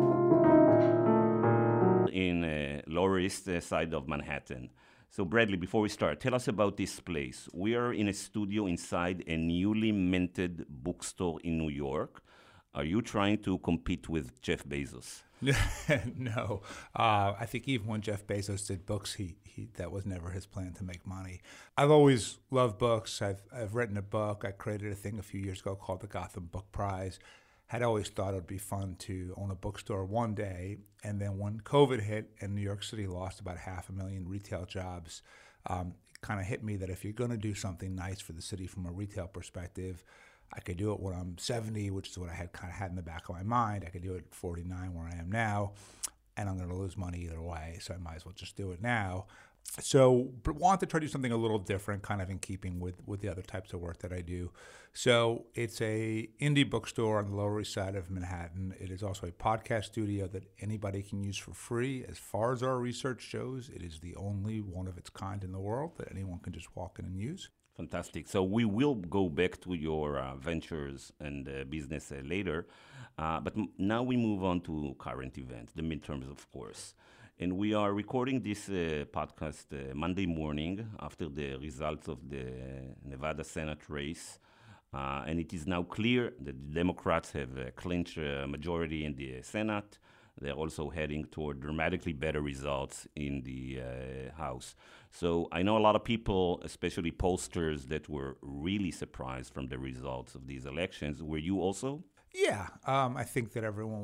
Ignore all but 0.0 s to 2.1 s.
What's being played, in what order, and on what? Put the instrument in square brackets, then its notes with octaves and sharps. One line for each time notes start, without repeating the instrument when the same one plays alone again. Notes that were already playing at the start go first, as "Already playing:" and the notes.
Already playing: [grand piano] C3 G#3 [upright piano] E4 F4
[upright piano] F4
[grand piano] D#3 [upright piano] E4
[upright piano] D#4
E4
[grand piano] A#2
A3
A#2
F#3